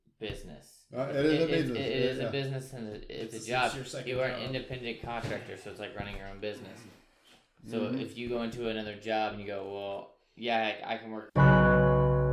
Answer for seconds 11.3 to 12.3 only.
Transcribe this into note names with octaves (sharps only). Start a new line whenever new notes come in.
B1 C#3 C#5 B5 F#6 C7